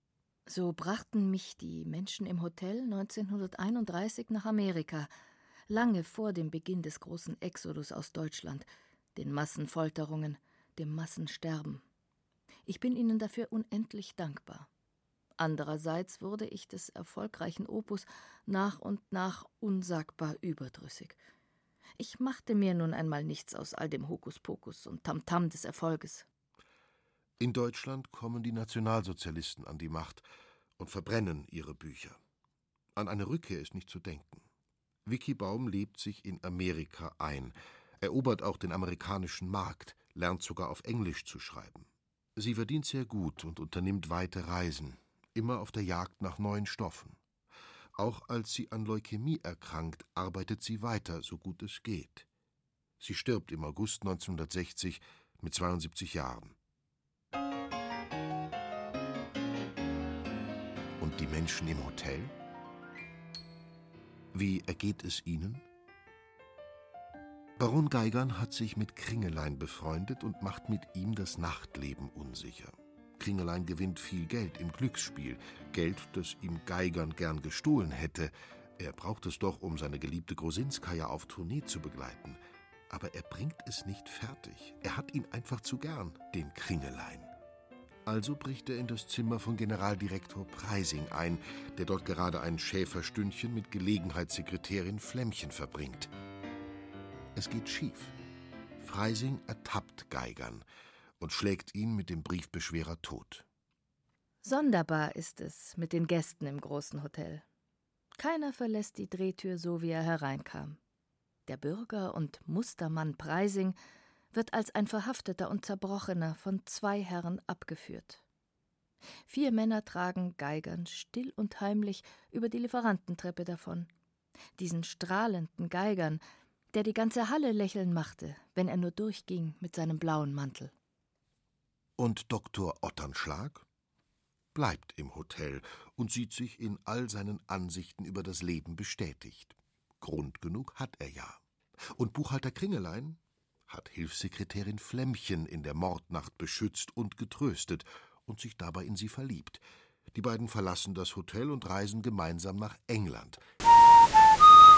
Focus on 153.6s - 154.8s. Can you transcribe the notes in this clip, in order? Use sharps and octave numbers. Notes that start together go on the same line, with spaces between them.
A#5
A5
D#6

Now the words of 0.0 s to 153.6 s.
So brachten mich die Menschen im Hotel 1931 nach Amerika, lange vor dem Beginn des großen Exodus aus Deutschland, den Massenfolterungen, dem Massensterben. Ich bin ihnen dafür unendlich dankbar. Andererseits wurde ich des erfolgreichen Opus nach und nach unsagbar überdrüssig. Ich machte mir nun einmal nichts aus all dem Hokuspokus und Tamtam des Erfolges. In Deutschland kommen die Nationalsozialisten an die Macht und verbrennen ihre Bücher. An eine Rückkehr ist nicht zu denken. Vicky Baum lebt sich in Amerika ein, erobert auch den amerikanischen Markt, lernt sogar auf Englisch zu schreiben. Sie verdient sehr gut und unternimmt weite Reisen, immer auf der Jagd nach neuen Stoffen. Auch als sie an Leukämie erkrankt, arbeitet sie weiter, so gut es geht. Sie stirbt im August 1960 mit 72 Jahren. Und die Menschen im Hotel? Wie ergeht es ihnen? Baron Geigern hat sich mit Kringelein befreundet und macht mit ihm das Nachtleben unsicher. Kringelein gewinnt viel Geld im Glücksspiel, Geld, das ihm Geigern gern gestohlen hätte. Er braucht es doch, um seine geliebte Grosinskaja auf Tournee zu begleiten. Aber er bringt es nicht fertig. Er hat ihn einfach zu gern, den Kringelein. Also bricht er in das Zimmer von Generaldirektor Preising ein, der dort gerade ein Schäferstündchen mit Gelegenheitssekretärin Flämmchen verbringt. Es geht schief. Freising ertappt Geigern und schlägt ihn mit dem Briefbeschwerer tot. Sonderbar ist es mit den Gästen im großen Hotel. Keiner verlässt die Drehtür so, wie er hereinkam. Der Bürger und Mustermann Preising wird als ein Verhafteter und Zerbrochener von zwei Herren abgeführt. Vier Männer tragen Geigern still und heimlich über die Lieferantentreppe davon. Diesen strahlenden Geigern, der die ganze Halle lächeln machte, wenn er nur durchging mit seinem blauen Mantel. Und Dr. Otternschlag bleibt im Hotel und sieht sich in all seinen Ansichten über das Leben bestätigt. Grund genug hat er ja. Und Buchhalter Kringelein hat Hilfssekretärin Flämmchen in der Mordnacht beschützt und getröstet und sich dabei in sie verliebt. Die beiden verlassen das Hotel und reisen gemeinsam nach England.